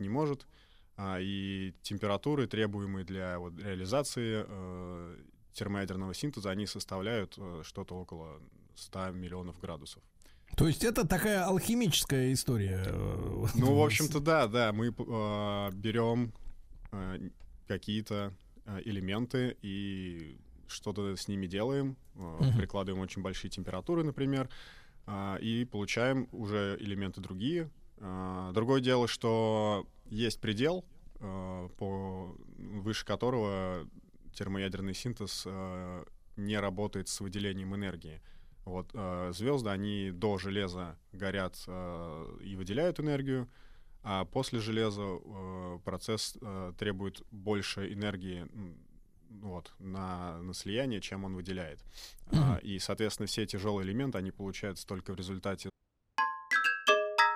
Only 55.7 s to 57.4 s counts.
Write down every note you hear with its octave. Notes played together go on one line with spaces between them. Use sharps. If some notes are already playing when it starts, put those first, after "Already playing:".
A5 C6 G#6
E6 G6 G#6 B6
G6 G#6 E7 F7
G#4 D#5 D6 G#6 E7 G7
A#5 D#6 E6 G#6 A#6 B6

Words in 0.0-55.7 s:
не может. а, И температуры, требуемые для вот, реализации э, термоядерного синтеза, они составляют э, что-то около 100 миллионов градусов. То есть это такая алхимическая история. э, Ну, в общем-то, да, да. Мы э, берем э, какие-то э, элементы и что-то с ними делаем, Мгм. прикладываем очень большие температуры, например, э, и получаем уже элементы другие. Э, другое дело, что есть предел, по, выше которого термоядерный синтез не работает с выделением энергии. Вот звезды, они до железа горят и выделяют энергию, а после железа процесс требует больше энергии вот, на, на слияние, чем он выделяет. А, и, соответственно, все тяжелые элементы, они получаются только в результате